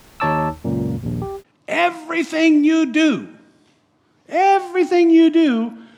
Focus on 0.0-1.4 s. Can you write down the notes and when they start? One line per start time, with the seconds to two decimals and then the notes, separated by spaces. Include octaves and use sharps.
0.20 D#2 D#4 C#5 A5 D6 E6
0.64 C#2 F#2 A#2
1.04 A#1 D#2
1.22 G4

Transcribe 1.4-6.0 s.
Everything you do, everything you do